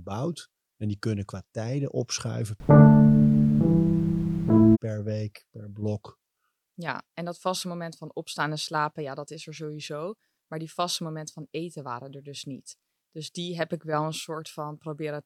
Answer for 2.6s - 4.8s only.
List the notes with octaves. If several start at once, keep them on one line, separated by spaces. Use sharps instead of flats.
D2 D3 A3 D4
G2 E3 G3
A2 A3 E4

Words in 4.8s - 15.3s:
per week, per blok. Ja, en dat vaste moment van opstaan en slapen, ja, dat is er sowieso. Maar die vaste momenten van eten waren er dus niet. Dus die heb ik wel een soort van proberen